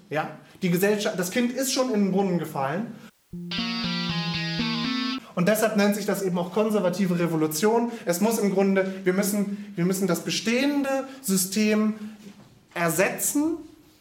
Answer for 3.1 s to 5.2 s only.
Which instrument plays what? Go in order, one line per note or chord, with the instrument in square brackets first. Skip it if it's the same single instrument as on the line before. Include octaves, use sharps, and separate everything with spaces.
[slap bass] F3
[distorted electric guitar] G3
[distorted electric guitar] F#3 [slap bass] A#3
[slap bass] F3 [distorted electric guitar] G3
[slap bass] E3 [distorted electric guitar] G#3
[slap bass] E3 [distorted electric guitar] G#3
[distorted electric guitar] A3 [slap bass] A#3
[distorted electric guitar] G#3
[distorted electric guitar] A3 [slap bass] C4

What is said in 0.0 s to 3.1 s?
Ja? Die Gesellschaft, das Kind ist schon in den Brunnen gefallen.